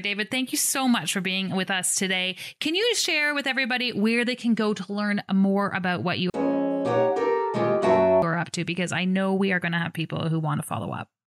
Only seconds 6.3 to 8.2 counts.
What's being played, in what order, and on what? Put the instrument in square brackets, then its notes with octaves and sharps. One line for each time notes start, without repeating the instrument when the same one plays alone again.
[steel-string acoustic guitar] F2 G#3 C#4
D#4 G4 C#5 E5 F#5
G4 A4 A#4
D#3 G#3 F4 G4
F#2 F#3 F#4 E5 G5 A5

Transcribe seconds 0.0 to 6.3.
David, thank you so much for being with us today. Can you share with everybody where they can go to learn more about what you